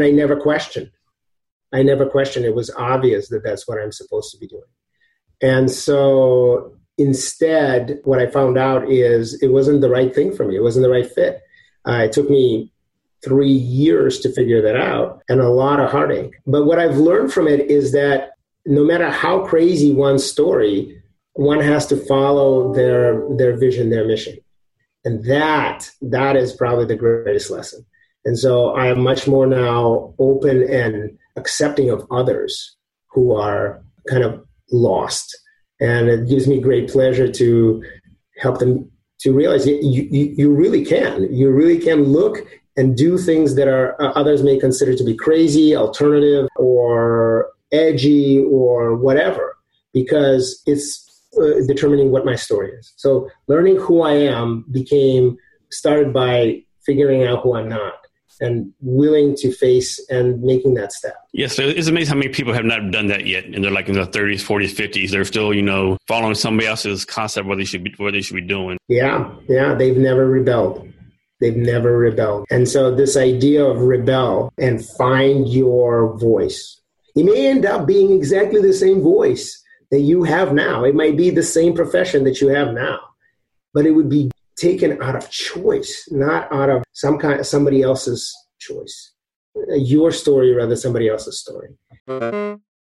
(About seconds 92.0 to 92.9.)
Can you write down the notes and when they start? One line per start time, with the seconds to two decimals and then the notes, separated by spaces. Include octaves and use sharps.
92.09 C3
92.20 A#2
92.32 G#3